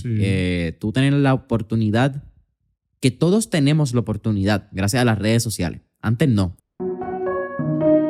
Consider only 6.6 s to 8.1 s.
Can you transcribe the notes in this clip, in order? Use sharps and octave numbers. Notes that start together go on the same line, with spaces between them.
F#3
F#4
C#5
D#3
D#4